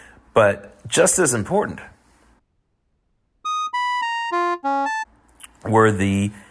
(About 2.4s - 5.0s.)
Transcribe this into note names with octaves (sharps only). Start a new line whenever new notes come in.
D#6
B5
A#5
F4
C#4
A5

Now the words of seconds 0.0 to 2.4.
But just as important